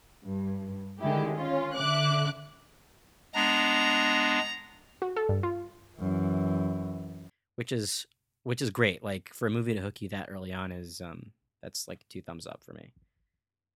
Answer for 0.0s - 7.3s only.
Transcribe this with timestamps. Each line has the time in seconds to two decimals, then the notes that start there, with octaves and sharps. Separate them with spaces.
0.25 G2
1.01 D3 D#3 G#3 E4 G4
1.35 C#4 F4
1.77 D3 E5 D6 F#6
3.35 G#3 B3 D4 A#5
5.02 F#4
5.16 A4
5.29 G2
5.43 F4
5.98 F#2 E3